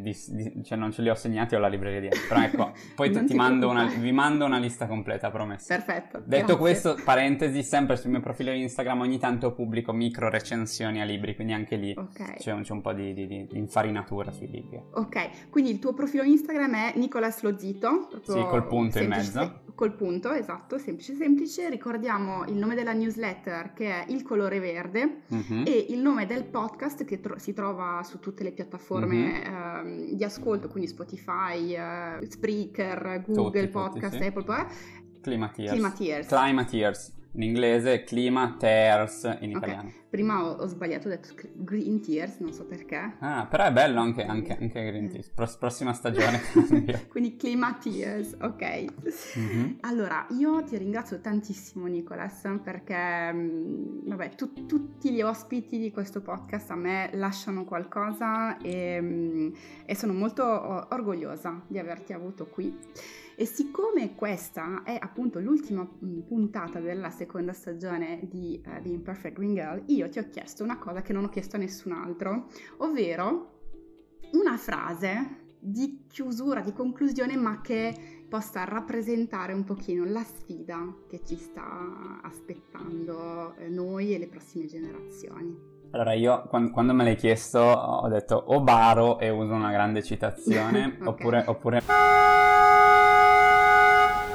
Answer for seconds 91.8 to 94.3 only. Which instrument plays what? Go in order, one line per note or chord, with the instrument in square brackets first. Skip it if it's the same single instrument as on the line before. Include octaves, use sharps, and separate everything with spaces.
[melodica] G#4 F#5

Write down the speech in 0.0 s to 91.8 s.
di, di, cioè non ce li ho segnati, ho la libreria dietro. Però ecco, poi ti, ti mando una, vi mando una lista completa, promesso. Perfetto. Detto grazie. questo, parentesi, sempre sul mio profilo Instagram ogni tanto pubblico micro recensioni a libri, quindi anche lì okay. c'è, un, c'è, un, po' di, di, infarinatura sui libri. Ok, quindi il tuo profilo Instagram è Nicolas Lozito. Sì, col punto in mezzo. Col punto, esatto, semplice semplice. Ricordiamo il nome della newsletter che è Il colore verde mm-hmm. e il nome del podcast che tro- si trova su tutte le piattaforme mm-hmm. eh, di ascolto, quindi Spotify, eh, Spreaker, Google tutti, Podcast, tutti, sì. Apple. Eh. Climateers. Climateers. Climateers in inglese, clima, tears in italiano. Okay. Prima ho, ho, sbagliato, ho detto green tears, non so perché. Ah, però è bello anche, anche, anche green tears, Pro- prossima stagione. Quindi clima tears, ok. Mm-hmm. Allora, io ti ringrazio tantissimo Nicolas perché, mm, vabbè, tu, tutti gli ospiti di questo podcast a me lasciano qualcosa e, mm, e sono molto orgogliosa di averti avuto qui. E siccome questa è appunto l'ultima mm, puntata della seconda stagione di uh, The Imperfect Green Girl, io ti ho chiesto una cosa che non ho chiesto a nessun altro, ovvero una frase di chiusura, di conclusione, ma che possa rappresentare un pochino la sfida che ci sta aspettando eh, noi e le prossime generazioni. Allora io quando, me l'hai chiesto ho detto o baro e uso una grande citazione okay. oppure, oppure